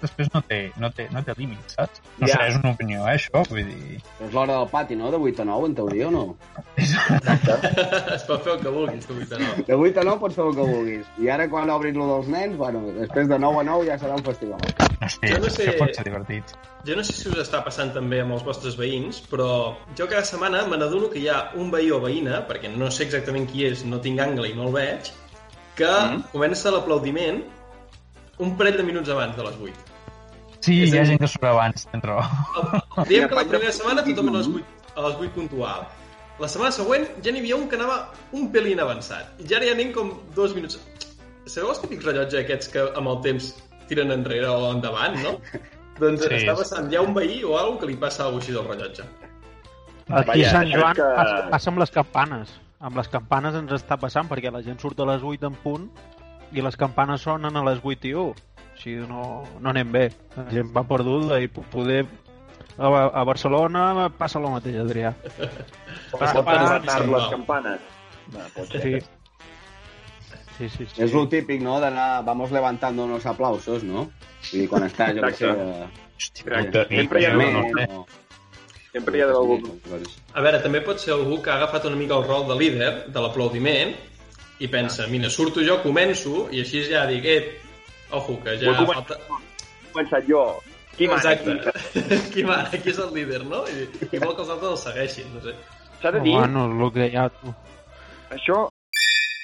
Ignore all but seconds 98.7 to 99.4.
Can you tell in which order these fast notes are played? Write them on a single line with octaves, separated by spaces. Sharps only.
D7 A6 A#6 D#7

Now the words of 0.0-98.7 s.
després no té, no té, no té límits, saps? No Ja. sé, és una opinió, eh, això, vull dir... És l'hora del pati, no? De 8 a 9, en teoria, o no? es pot fer el que vulguis, tu, Vita, no. De 8 a 9 pots fer el que vulguis. I ara, quan obrin lo dels nens, bueno, després de 9 a 9 ja serà un festival. Hòstia, Jo no sé- això pot ser divertit. Jo no sé si us està passant també amb els vostres veïns, però jo cada setmana me n'adono que hi ha un veí o veïna, perquè no sé exactament qui és, no tinc angle i no el veig, que mm. comença l'aplaudiment un parell de minuts abans de les 8. Sí, És hi ha gent que surt abans, dentro. Diem que la primera setmana tothom a les 8, a les 8 puntual. La setmana següent ja n'hi havia un que anava un pelín avançat. I ja n'hi anem com dos minuts. Sabeu els típics rellotges aquests que amb el temps tiren enrere o endavant, no? doncs Sí. està passant, hi ha un veí o alguna que li passa alguna cosa així del rellotge. Aquí Vaja, a Sant Joan que- passa, passa amb les campanes. Amb les campanes ens està passant perquè la gent surt a les 8 en punt i les campanes sonen a les 8 i 1. O sigui, no, no anem bé. La gent va perduda i po- poder... A, a Barcelona passa el mateix, Adrià. Matar Sant les campanes. No, pot ser. Sí. Sí, sí, sí. És lo típic, no?, d'anar, vamos levantando unos aplausos, no? Dir, quan estàs, jo què sé... Eh, Exacte. eh, Sempre hi ha eh, no sé. Sempre hi ha d'algú... Coses. A veure, també pot ser algú que ha agafat una mica el rol de líder de l'aplaudiment i pensa, mira, surto jo, començo, i així ja dic, eh, ojo, que ja Ho falta... He començat jo. Qui mana aquí? Qui mana? Qui és el líder, no? I, i vol que els altres el segueixin, no sé. S'ha de dir, Bueno, el que. Tu. això,